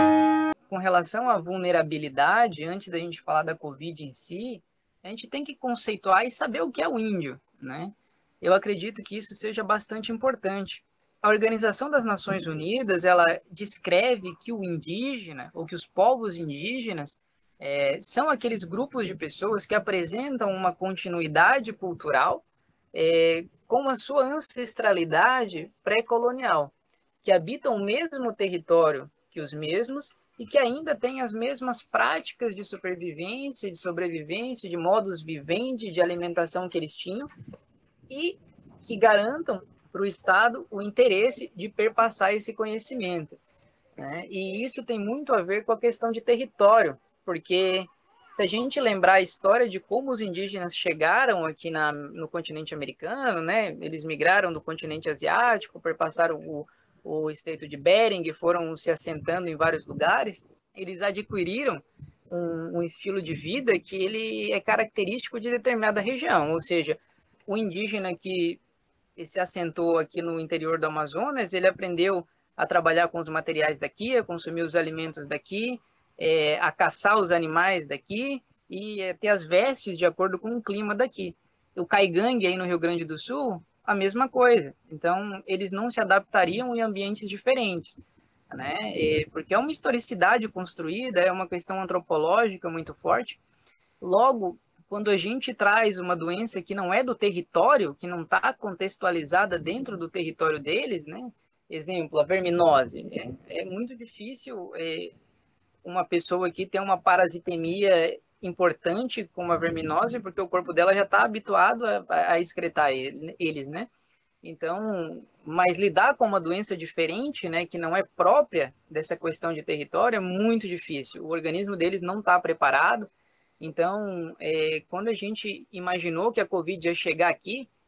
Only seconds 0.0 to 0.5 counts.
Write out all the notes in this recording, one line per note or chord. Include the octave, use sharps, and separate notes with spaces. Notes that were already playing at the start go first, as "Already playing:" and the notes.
Already playing: D#4 G#5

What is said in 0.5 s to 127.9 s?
com relação à vulnerabilidade, antes da gente falar da Covid em si, a gente tem que conceituar e saber o que é o índio, né? Eu acredito que isso seja bastante importante. A Organização das Nações Unidas, ela descreve que o indígena, ou que os povos indígenas, é, são aqueles grupos de pessoas que apresentam uma continuidade cultural é, com a sua ancestralidade pré-colonial, que habitam o mesmo território que os mesmos e que ainda têm as mesmas práticas de supervivência, de sobrevivência, de modos vivendi, de alimentação que eles tinham, e que garantam para o Estado o interesse de perpassar esse conhecimento. Né? E isso tem muito a ver com a questão de território, porque se a gente lembrar a história de como os indígenas chegaram aqui na, no continente americano, né? eles migraram do continente asiático, perpassaram o, o Estreito de Bering, foram se assentando em vários lugares, eles adquiriram um, um, estilo de vida que ele é característico de determinada região, ou seja, o indígena que se assentou aqui no interior do Amazonas, ele aprendeu a trabalhar com os materiais daqui, a consumir os alimentos daqui, é, a caçar os animais daqui e é, ter as vestes de acordo com o clima daqui. O caigangue aí no Rio Grande do Sul, a mesma coisa. Então, eles não se adaptariam em ambientes diferentes, né? E, porque é uma historicidade construída, é uma questão antropológica muito forte. Logo, quando a gente traz uma doença que não é do território, que não está contextualizada dentro do território deles, né? Exemplo, a verminose. É, é muito difícil é, uma pessoa aqui ter uma parasitemia importante como a verminose, porque o corpo dela já está habituado a, a excretar ele, eles, né? Então, mas lidar com uma doença diferente, né, que não é própria dessa questão de território, é muito difícil. O organismo deles não está preparado. Então, é, quando a gente imaginou que a Covid ia chegar aqui,